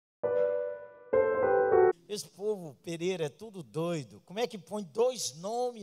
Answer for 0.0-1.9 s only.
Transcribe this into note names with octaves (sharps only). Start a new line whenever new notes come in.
B4 D5
A4 C5
C5
G4 B4
F#4 A4